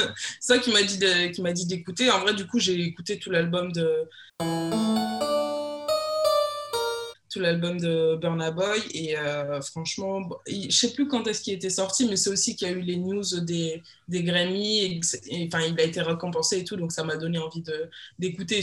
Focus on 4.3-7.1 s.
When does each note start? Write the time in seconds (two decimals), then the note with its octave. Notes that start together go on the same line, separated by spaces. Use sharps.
4.40 E3
4.72 A3
4.96 F#5
5.21 D4
5.89 D#5
6.25 D5
6.73 A#4